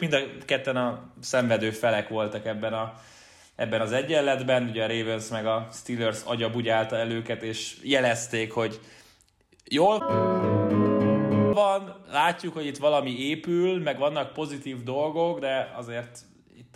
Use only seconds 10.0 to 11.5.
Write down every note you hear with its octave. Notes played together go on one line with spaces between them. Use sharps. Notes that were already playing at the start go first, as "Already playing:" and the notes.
Already playing: C#4 E4
A2 F#3 A3
G#2 E3 A3
A2 G#3 B3 D#4
C#4
D#2 C#3 G#3 C#4
A2 G#3 C#4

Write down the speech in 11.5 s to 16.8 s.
van, látjuk, hogy itt valami épül, meg vannak pozitív dolgok, de azért itt